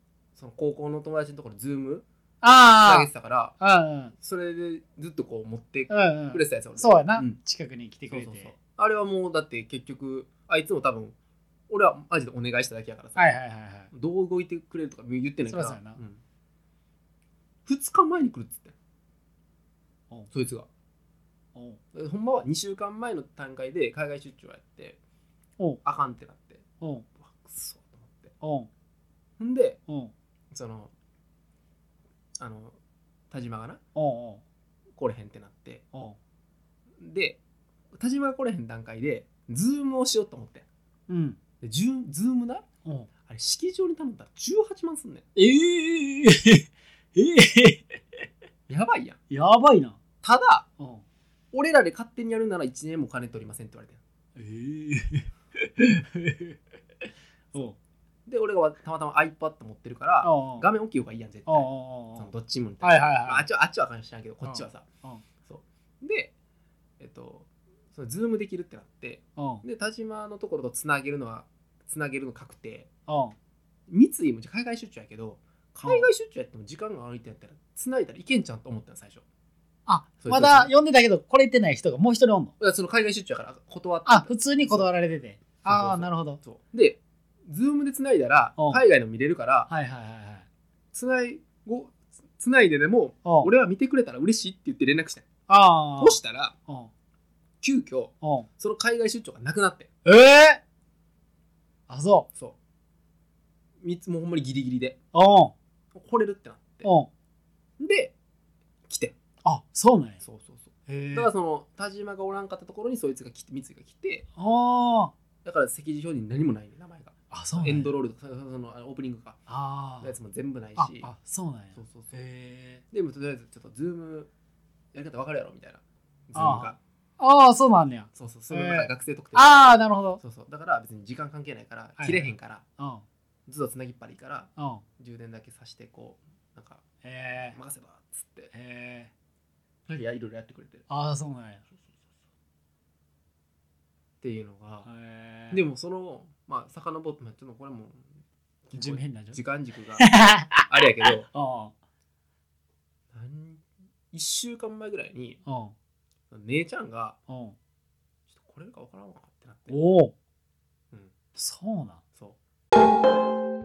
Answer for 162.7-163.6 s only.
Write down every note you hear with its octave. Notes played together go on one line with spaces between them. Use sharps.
A3 G4 A#4 G#5
C5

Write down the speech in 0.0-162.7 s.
その高校の友達のところズームあ上げてたからあ、うんそれでずっとこう持ってくうん。うんうん。れてたやつ俺そうやな、うん近くに来てくれて。そうそうそうあれはもうだって結局あいつも多分俺はマジでお願いしただけやからさ、はいはいはいはい。どう動いてくれるとか言ってないから。そうやな。うん、2日前に来るっつって そいつが。ほ んまは2週間前の段階で海外出張やって あかんってなって。おう。うわくそと思って。おう。ほんでおう。そのあの田島がなおう来れへんってなって。おう。で田島が来れへん段階でズームをしようと思ってうん。でズームな？おうあれ式場に頼んだら18万すんねんええ ええやばいやんやばいな。ただおう 俺らで勝手にやるなら1年も金取りませんって言われて ええおう で俺がたまたま iPad 持ってるから 画面大きい方がいいやん絶対そのどっちもみはいはいはいまああっちはあっちはあかん知らんけどこっちはさそうでえっとそのズームできるってなっておうで田島のところとつなげるのはつなげるの確定。おう三井も海外出張やけど海外出張やっても時間が空いてやったらつないだらいけんちゃんと思ったの最初。あ、そうまだ呼んでたけど、来れてない人がもう一人おんの？その海外出張やから断ってあ、普通に断られてて。ああ、なるほど。そう。でズームでつないだらうん。海外の見れるからはいはいはいはい。つないごつないででも俺は見てくれたら嬉しいって言って連絡してああ。そしたらおう急遽おうその海外出張がなくなって。ええあ、そう。そう。3つもうほんまにギリギリで。おう来れるってなって。おうで来て。あ、そうなんや。そうそうそう。だからその田島がおらんかったところにそいつが来て三井が来て。ああ。だから席次表に何もないね名前が。あそうエンドロールとかそのオープニングかあやつも全部ないし。ああそうなんや。そうそうそう。へえでもとりあえずちょっとズームやり方分かるやろみたいな。ズーあムがああそうなんや。そうそうそのなんか学生特典ああなるほど。そうそう。だから別に時間関係ないからい切れへんからうん。ずっとつなぎっぱりからうん。充電だけさしてこうなんか任せばっつって。へえ。いやいろいろやってくれて。ああそうなんや。っていうのがでもそのまあ遡ってまあちょっとこれも時間軸があれやけどうん。何 1週間前ぐらいにうん 姉ちゃんがうん。ちょっとこれか分からんわってなって。おお。うん。そうなん。そ